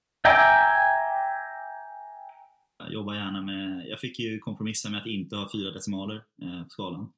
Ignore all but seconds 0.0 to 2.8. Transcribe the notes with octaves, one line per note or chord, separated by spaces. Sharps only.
E5 G5 G#5 A#5 D6